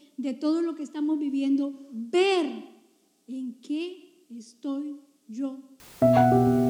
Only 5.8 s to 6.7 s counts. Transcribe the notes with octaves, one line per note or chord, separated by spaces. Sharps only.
B2 E5
B2 F#5
B2 G4
B2